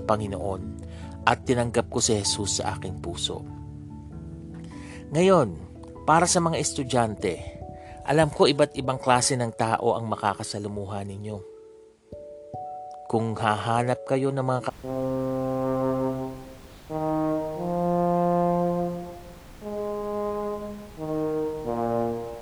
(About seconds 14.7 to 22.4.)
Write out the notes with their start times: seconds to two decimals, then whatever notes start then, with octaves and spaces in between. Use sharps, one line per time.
14.85 C3
16.90 D#3
17.58 F3
19.62 G#3
20.98 D#3
21.66 A#2